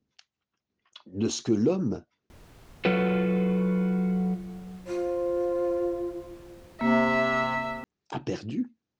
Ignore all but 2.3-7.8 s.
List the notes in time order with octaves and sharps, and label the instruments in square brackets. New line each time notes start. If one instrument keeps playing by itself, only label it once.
[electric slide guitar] F#3 F4 F#4 A4 B4
[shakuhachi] F4 [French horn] C5
[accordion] C3 [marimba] A#3 [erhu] E5